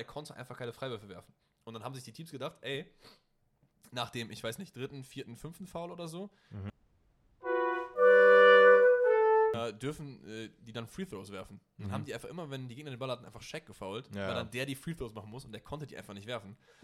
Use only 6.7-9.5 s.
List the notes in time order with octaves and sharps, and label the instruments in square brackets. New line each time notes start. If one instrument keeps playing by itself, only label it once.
[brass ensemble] F4 F#4 B4
[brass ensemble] G3 C#5 D5 [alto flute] B4
[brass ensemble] A4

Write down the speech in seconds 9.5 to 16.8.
äh, dürfen äh, die dann Free Throws werfen. Dann haben die einfach immer, wenn die Gegner den Ball hatten, einfach Shaq gefoult, Ja. weil dann der die Free Throws machen muss und der konnte die einfach nicht werfen.